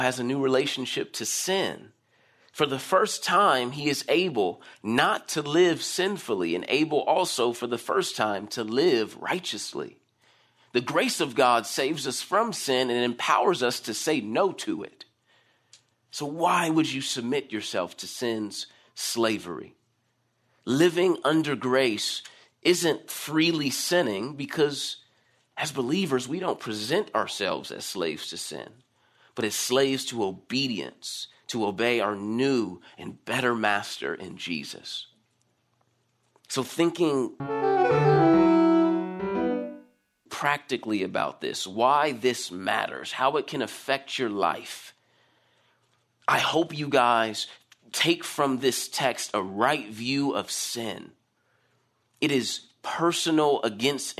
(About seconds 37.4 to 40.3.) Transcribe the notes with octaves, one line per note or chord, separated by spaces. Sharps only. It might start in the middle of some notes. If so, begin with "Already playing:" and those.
Already playing: C#3
A4
G4
F#4
B4
D3 A4
G4
E3
E4
F#3
G3
B3 E4
D4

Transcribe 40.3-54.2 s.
practically about this, why this matters, how it can affect your life, I hope you guys take from this text a right view of sin. It is personal against